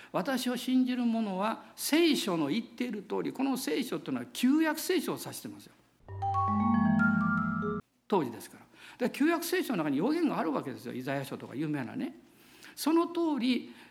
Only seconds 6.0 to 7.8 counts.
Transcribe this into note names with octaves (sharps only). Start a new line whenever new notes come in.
G2
G5
C#6
G#3
A#3
F3
E3
F6
D6
E6
G#4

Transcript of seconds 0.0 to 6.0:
私を信じる者は聖書の言っている通りこの聖書というのは旧約聖書を指してますよ。